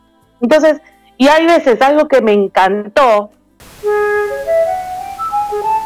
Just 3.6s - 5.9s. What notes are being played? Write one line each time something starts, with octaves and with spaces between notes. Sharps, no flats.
G#4
C#5
E5
F#5
G5
E6
G#5
G#4
A5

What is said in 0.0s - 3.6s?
Entonces, y hay veces algo que me encantó,